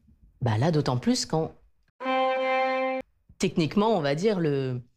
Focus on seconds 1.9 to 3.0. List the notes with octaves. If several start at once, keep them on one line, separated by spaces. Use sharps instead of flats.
C4
C4